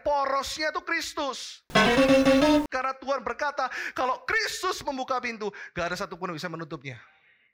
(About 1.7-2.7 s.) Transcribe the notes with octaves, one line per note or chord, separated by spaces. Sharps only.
G3
A#3
C4
C4
C4
D4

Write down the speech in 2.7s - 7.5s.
Karena Tuhan berkata, kalau Kristus membuka pintu, gak ada satupun yang bisa menutupnya.